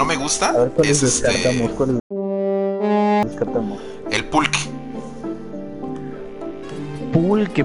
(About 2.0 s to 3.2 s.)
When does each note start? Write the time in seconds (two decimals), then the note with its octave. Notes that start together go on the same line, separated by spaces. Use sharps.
2.11 G3
2.80 G#3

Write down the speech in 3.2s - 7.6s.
descartamos. el pulque. Pulque